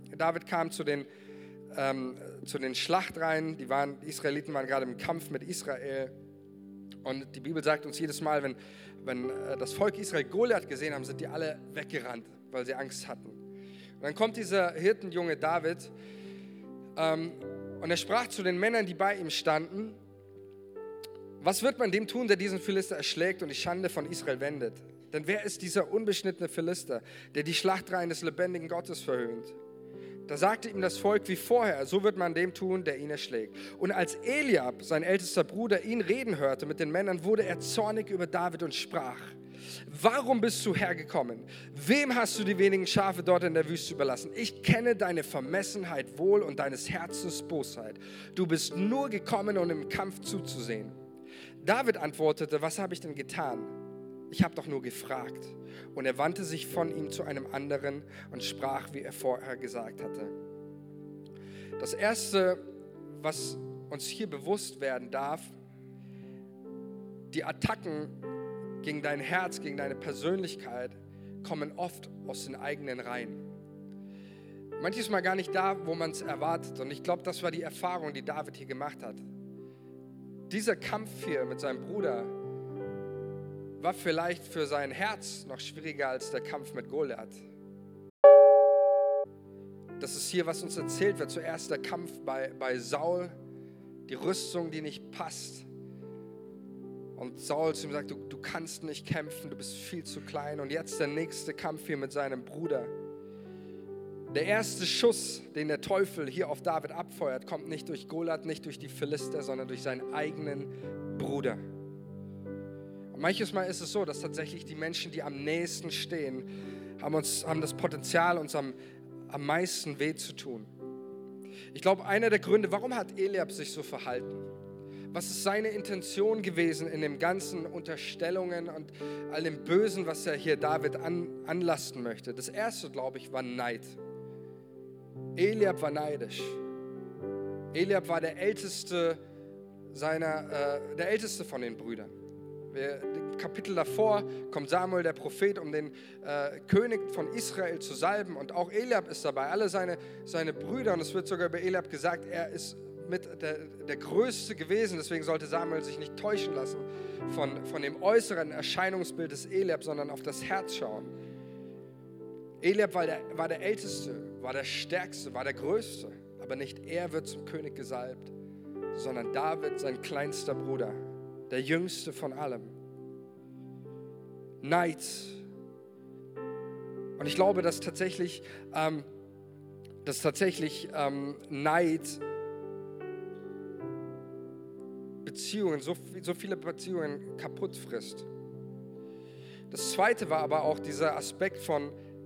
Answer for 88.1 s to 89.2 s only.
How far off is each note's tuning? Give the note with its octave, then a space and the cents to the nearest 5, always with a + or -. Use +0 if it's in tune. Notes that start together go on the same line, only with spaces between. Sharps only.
G#4 +30 C#5 +45 G5 +15